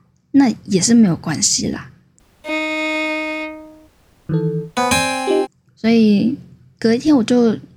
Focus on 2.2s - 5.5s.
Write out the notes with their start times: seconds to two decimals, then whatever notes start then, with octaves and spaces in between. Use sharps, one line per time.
2.46 D#4
4.29 D#3 E3 A4
4.77 B3 C5 F#5 G#5
4.91 C4 D5 G5 G#5
5.27 D#4 F4 G4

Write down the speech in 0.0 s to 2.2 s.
那也是没有关系啦。